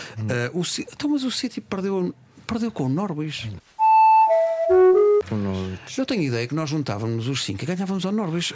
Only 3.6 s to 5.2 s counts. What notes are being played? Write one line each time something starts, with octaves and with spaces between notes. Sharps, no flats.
A5
E5
F#4
G#4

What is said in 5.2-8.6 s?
No- Eu tenho ideia que nós juntávamos os cinco e ganhávamos ao Norwich.